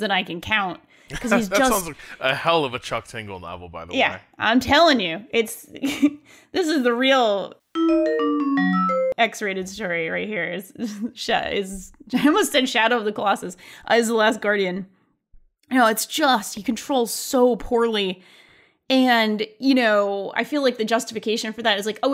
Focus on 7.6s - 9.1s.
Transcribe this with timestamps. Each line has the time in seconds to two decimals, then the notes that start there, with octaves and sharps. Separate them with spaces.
7.75 E4
7.89 D#5
8.06 A#4
8.19 D4
8.40 C#4
8.57 F#3
8.73 E6
8.89 C5